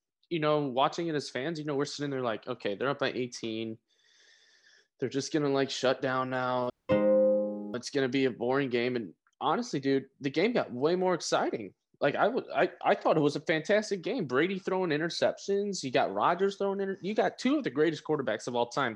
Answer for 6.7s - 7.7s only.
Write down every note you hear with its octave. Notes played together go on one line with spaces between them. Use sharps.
G#3 D#4 G4 C5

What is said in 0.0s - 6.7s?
you know, watching it as fans, you know, we're sitting there like, okay, they're up by 18. They're just gonna like shut down now.